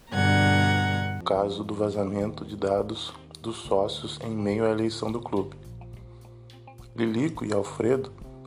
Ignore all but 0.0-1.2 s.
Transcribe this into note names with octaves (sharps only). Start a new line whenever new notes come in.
G2 B2 D3 F#5 A#5 G#6